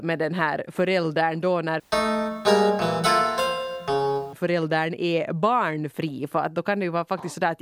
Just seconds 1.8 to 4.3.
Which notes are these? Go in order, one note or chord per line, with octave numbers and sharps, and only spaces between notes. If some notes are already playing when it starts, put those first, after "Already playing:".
A3 D#4
G3 G#3 A#3 A#4
A#2 E3
A#3 F4 A4 E5 F#5
C5 F5
C#3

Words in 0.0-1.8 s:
med den här föräldern då när